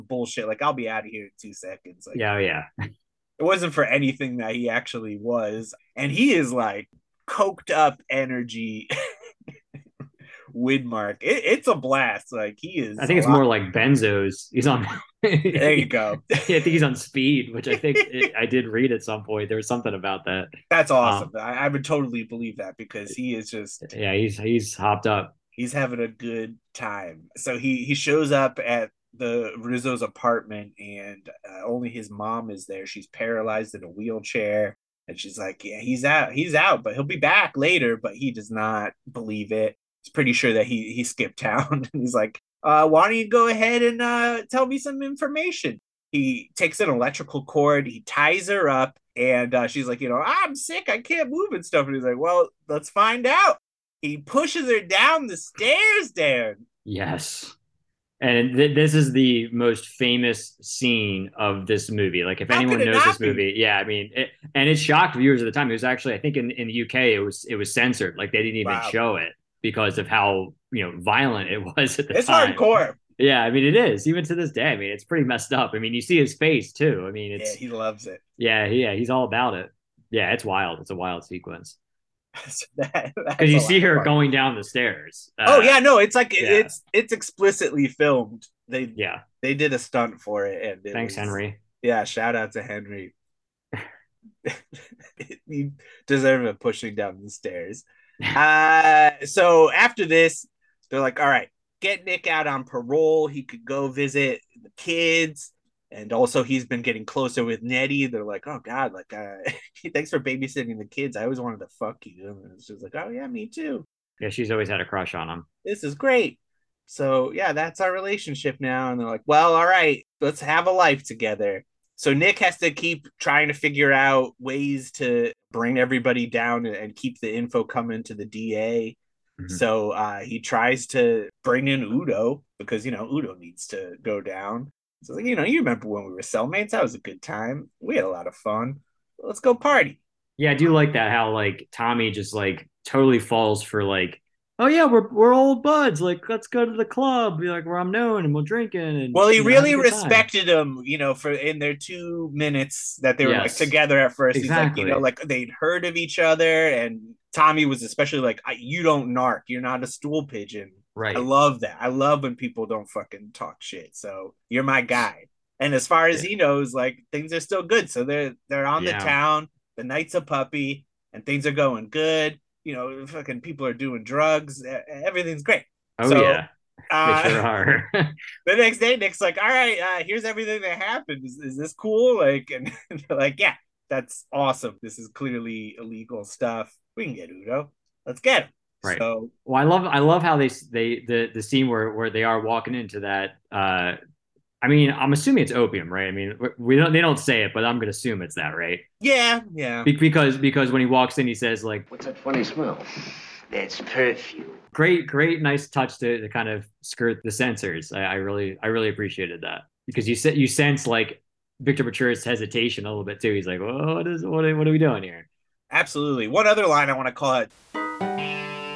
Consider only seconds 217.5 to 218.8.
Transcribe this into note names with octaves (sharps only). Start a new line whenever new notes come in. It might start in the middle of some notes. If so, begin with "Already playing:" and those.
D#4 B4
G3 D#5 F#5
D3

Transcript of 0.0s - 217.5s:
bullshit. Like, I'll be out of here in two seconds. Like, yeah, yeah. it wasn't for anything that he actually was. And he is like coked up energy. Widmark. It, it's a blast. Like he is. I think it's lot- more like benzos. He's on. There you go. I think he's on speed, which I think it, I did read at some point. There was something about that. That's Um, awesome. I, I would totally believe that because he is just Yeah, he's he's hopped up. he's having a good time. So he he shows up at the Rizzo's apartment and uh, only his mom is there. She's paralyzed in a wheelchair and she's like, "Yeah, he's out. He's out, but he'll be back later." But he does not believe it. He's pretty sure that he he skipped town. and he's like, uh, "Why don't you go ahead and uh, tell me some information?" He takes an electrical cord, he ties her up, and uh, she's like, "You know, I'm sick. I can't move and stuff." And he's like, "Well, let's find out." He pushes her down the stairs, Dan. Yes. And th- this is the most famous scene of this movie. Like, if How anyone knows this movie, yeah, I mean, it, and it shocked viewers at the time. It was actually, I think, in, in the UK, it was it was censored. Like, they didn't even Wow. show it because of how you know violent it was at the It's time. It's hardcore. Yeah, I mean it is even to this day. I mean it's pretty messed up. I mean you see his face too. I mean it's yeah, he loves it. yeah yeah he's all about it. Yeah, it's wild. It's a wild sequence So that- because you see her fun. going down the stairs. Uh, oh yeah, no, it's like yeah. it's it's explicitly filmed. They yeah. they did a stunt for it, and it Thanks, was- Henry. Yeah, shout out to Henry. you deserve a pushing down the stairs. Uh, so after this, they're like, all right, get Nick out on parole. He could go visit the kids. And also, he's been getting closer with Nettie. They're like, oh, God, like, uh, thanks for babysitting the kids. I always wanted to fuck you. And it's just like, oh, yeah, me too. Yeah, she's always had a crush on him. This is great. So, yeah, that's our relationship now. And they're like, well, all right, let's have a life together. So Nick has to keep trying to figure out ways to bring everybody down and, keep the info coming to the DA. Mhm. So uh, he tries to bring in Udo because you know Udo needs to go down. So like, you know, you remember when we were cellmates? That was a good time. We had a lot of fun. Let's go party. Yeah, I do like that how like Tommy just like totally falls for like, oh yeah, we're we're old buds. Like let's go to the club, be like where I'm known and we're drinking and Well, he really time. respected him, you know, for in their two minutes that they were like together at first. He's Exactly. like, you know, like they'd heard of each other, and Tommy was especially like, "I- "You don't narc. You're not a stool pigeon." Right. I love that. I love when people don't fucking talk shit. So you're my guy. And as far as Yeah. he knows, like things are still good. So they're they're on Yeah. the town. The night's a puppy, and things are going good. You know, fucking people are doing drugs. Everything's great. oh so, yeah, Uh, they sure are. the next day, Nick's like, "All right, uh, here's everything that happened. Is, is this cool?" Like, and they're like, "Yeah, that's awesome. This is clearly illegal stuff. We can get Udo. Let's get him." Right. So well, I love I love how they they the the scene where where they are walking into that. uh I mean, I'm assuming it's opium, right? I mean, we- we don't they don't say it, but I'm gonna assume it's that, right? yeah, yeah. Be- because because when he walks in, he says like, What's that funny smell? That's perfume. great, great, nice touch to, to kind of skirt the censors. I, I really, I really appreciated that because you said you sense like Victor Mature's hesitation a little bit too. He's like, well, what is what are, what are we doing here? Absolutely. One other line I want to call out